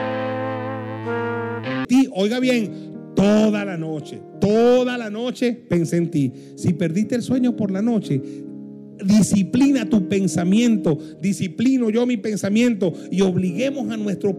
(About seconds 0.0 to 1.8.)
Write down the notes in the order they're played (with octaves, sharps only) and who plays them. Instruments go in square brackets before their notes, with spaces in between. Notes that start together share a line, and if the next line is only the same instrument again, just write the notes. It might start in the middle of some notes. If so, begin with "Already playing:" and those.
Already playing: [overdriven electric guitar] A2 [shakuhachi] C4
[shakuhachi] A#3
[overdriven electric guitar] C3 [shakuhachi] C4